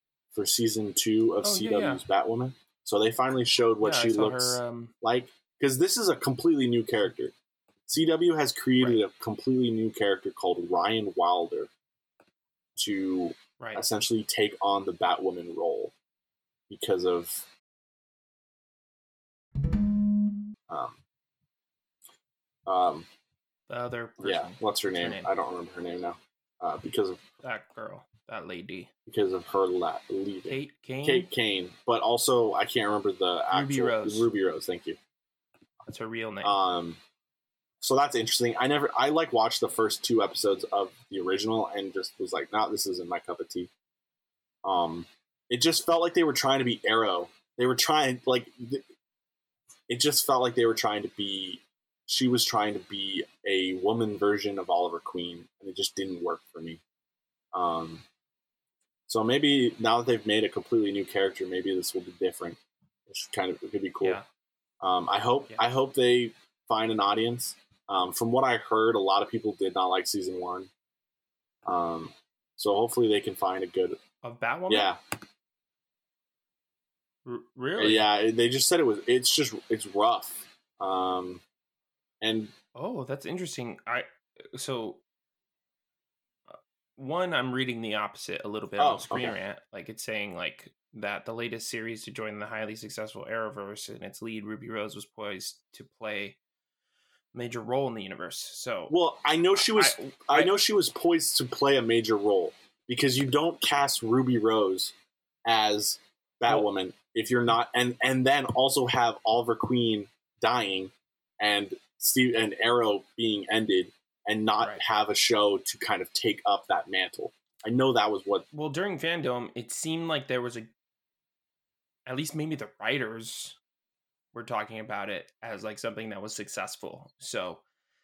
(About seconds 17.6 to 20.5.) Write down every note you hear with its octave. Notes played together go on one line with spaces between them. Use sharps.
C#3
E3
G#3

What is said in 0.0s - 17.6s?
for season two of Oh, cw's yeah, yeah. batwoman so they finally showed what Yeah, she looks Her, um, like because this is a completely new character. CW has created a completely new character called Ryan Wilder to right. essentially take on the Batwoman role because of